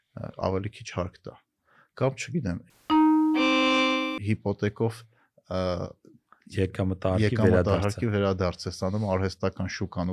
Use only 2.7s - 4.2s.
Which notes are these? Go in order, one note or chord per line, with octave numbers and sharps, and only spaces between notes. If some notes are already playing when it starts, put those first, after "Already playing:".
D#4 A#5
C4 D6